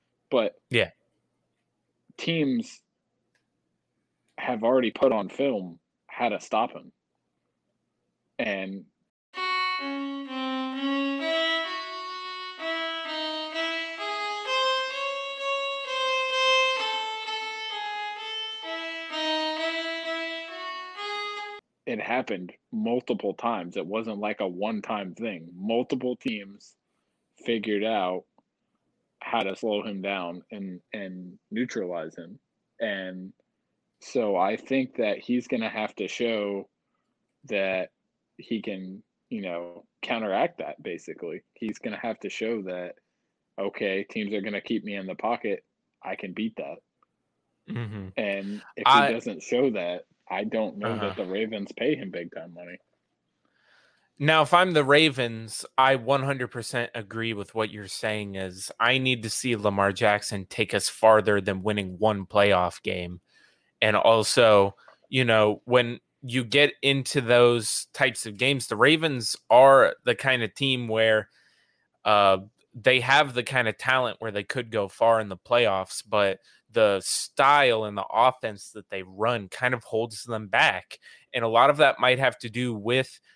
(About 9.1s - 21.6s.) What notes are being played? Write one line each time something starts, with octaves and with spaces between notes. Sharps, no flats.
F#4
C#4
C4
C#4
E4
F#4
E4
D#4
E4
G#4
C5
C#5
C#5
C5
C5
A4
A4
G#4
A4
E4
D#4
E4
E4
F#4
G#4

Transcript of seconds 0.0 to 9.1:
But yeah, teams have already put on film how to stop him. And